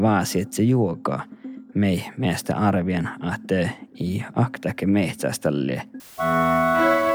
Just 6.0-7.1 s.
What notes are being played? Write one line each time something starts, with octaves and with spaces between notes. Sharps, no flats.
E2 E5 F#5 C#6
E4 C#5